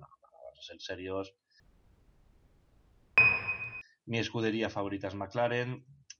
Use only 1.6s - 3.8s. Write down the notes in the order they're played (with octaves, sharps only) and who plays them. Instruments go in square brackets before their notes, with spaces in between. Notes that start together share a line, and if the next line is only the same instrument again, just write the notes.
[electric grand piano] D#7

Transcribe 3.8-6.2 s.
Mi escudería favorita es McLaren.